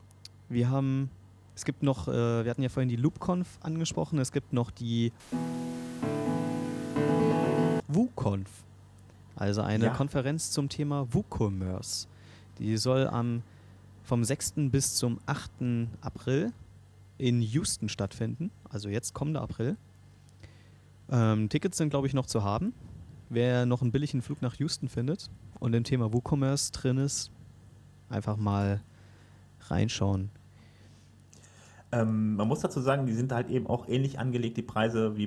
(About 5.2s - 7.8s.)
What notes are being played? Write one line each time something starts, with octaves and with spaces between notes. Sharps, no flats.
B2 E3
A2 D3
B2 E3
A2 D3
B2 E3
E3 A3
E3 A3
D3 F#3
B2 E3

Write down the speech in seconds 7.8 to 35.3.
WooConf. Also eine Ja. Konferenz zum Thema WooCommerce. Die soll am vom 6. bis zum 8. April in Houston stattfinden, also jetzt kommender April. Ähm, Tickets sind, glaube ich, noch zu haben. Wer noch einen billigen Flug nach Houston findet und im Thema WooCommerce drin ist, einfach mal reinschauen. Ähm, man muss dazu sagen, die sind halt eben auch ähnlich angelegt, die Preise, wie